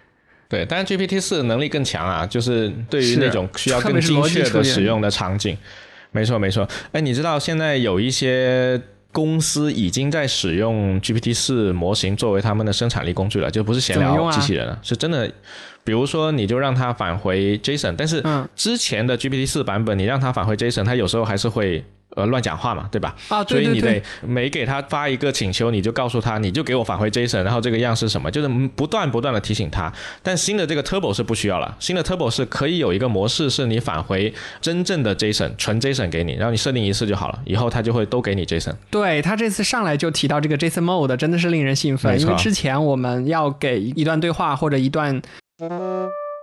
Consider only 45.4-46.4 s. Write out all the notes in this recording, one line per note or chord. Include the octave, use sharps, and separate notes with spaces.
E3
F3
F#3 D5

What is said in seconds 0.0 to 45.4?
对，但是 GPT 四能力更强啊，就是对于那种需要更精确的使用的场景，没错没错。哎，你知道现在有一些。公司已经在使用 GPT 四模型作为他们的生产力工具了，就不是闲聊机器人了，是真的。比如说，你就让它返回 JSON，但是 之前的 GPT 四版本，你让它返回 JSON，它有时候还是会。呃，乱讲话嘛，对吧？啊，所以你得每给他发一个请求，你就告诉他，你就给我返回 JSON，然后这个样是什么，就是不断不断的提醒他。但新的这个 Turbo 是不需要了，新的 Turbo 是可以有一个模式，是你返回真正的 JSON，纯 JSON 给你，然后你设定一次就好了，以后他就会都给你 JSON。对他这次上来就提到这个 JSON Mode，真的是令人兴奋，因为之前我们要给一段对话或者一段